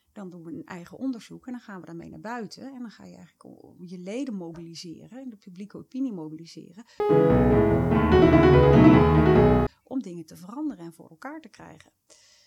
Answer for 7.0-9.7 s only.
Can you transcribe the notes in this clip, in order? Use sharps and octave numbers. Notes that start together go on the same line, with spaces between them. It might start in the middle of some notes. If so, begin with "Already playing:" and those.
Already playing: G#4
C#3 E3 G#3
B1
A2 G#3
E1
D#2 D#3 A3
E1 F#4
E4
D#2 C#3 E4
F#4
C#2 B4
G#4
B2 F#3 A3 D#4
E4
D#2 G#4
D#3 A3
F#4
B1 G#4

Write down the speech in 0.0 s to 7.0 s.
Dan doen we een eigen onderzoek en dan gaan we daarmee naar buiten. En dan ga je eigenlijk je leden mobiliseren en de publieke opinie mobiliseren